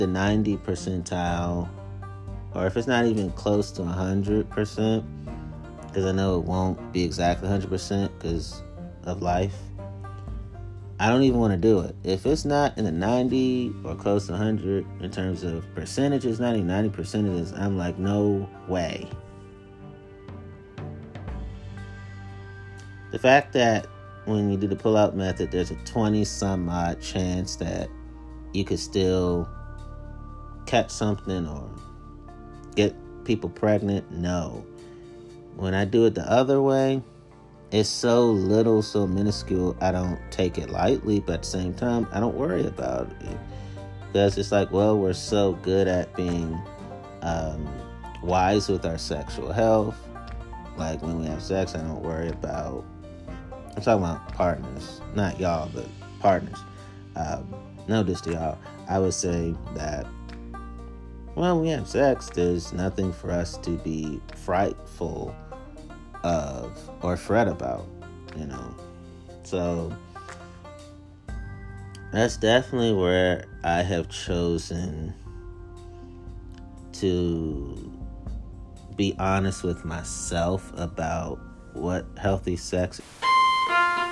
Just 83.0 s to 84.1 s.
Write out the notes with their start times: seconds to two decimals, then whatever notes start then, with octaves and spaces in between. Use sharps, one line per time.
83.22 C6
83.69 F4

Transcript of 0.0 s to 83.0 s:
the 90 percentile or if it's not even close to 100%, because I know it won't be exactly 100% because of life. I don't even want to do it. If it's not in the 90 or close to 100 in terms of percentages, not even 90 percentages, I'm like, no way. The fact that when you do the pull out method, there's a 20 some odd chance that you could still catch something or get people pregnant, no. When I do it the other way, it's so little, so minuscule, I don't take it lightly, but at the same time, I don't worry about it. Because it's like, well, we're so good at being um, wise with our sexual health. Like when we have sex, I don't worry about. I'm talking about partners, not y'all, but partners. Um, no, to y'all. I would say that when we have sex, there's nothing for us to be frightful of or fret about, you know. So that's definitely where I have chosen to be honest with myself about what healthy sex